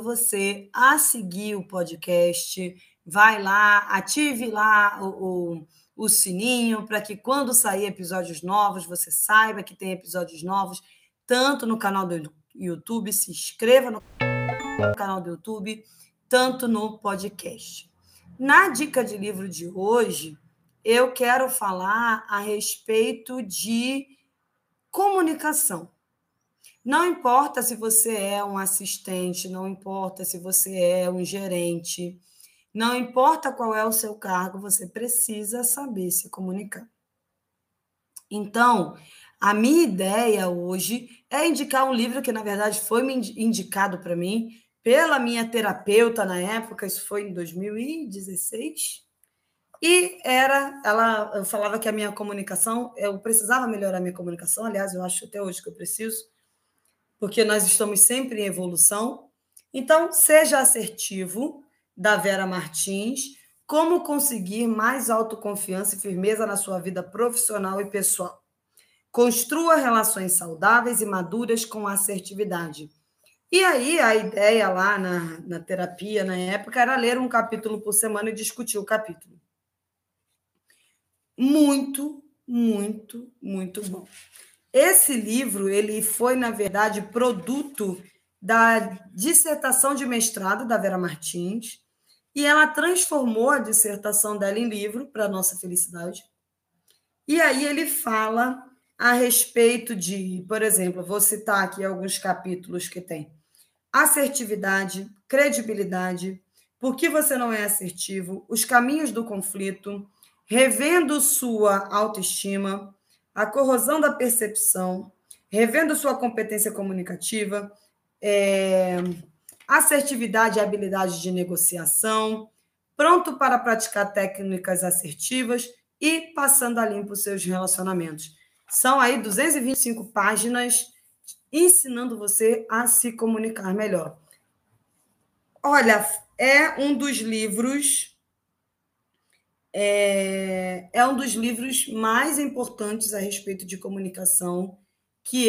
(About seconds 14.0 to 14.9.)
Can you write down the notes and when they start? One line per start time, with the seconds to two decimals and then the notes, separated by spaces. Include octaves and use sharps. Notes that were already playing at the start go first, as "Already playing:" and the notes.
14.21 B2 A4 C#5
14.49 C5 F5
14.60 C#4 D4 A6
14.79 G#2 C5 D5 D#5 F6